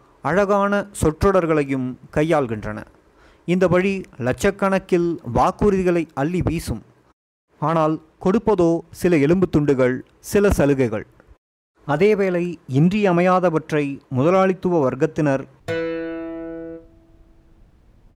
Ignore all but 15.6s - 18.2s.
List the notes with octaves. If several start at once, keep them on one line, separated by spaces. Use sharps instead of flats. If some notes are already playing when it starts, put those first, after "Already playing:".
E3